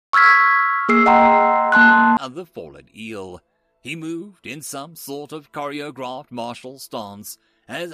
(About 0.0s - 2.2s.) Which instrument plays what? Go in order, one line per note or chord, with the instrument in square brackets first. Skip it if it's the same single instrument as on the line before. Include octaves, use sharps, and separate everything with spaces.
[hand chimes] C#6 E6 F6 G#6 B6
A#3 G#4 E6 C7
D#5 F#5 G5 A#5 C6
A#3 A5 C6 F#6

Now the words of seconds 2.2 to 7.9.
other fallen eel. He moved in some sort of choreographed martial stance as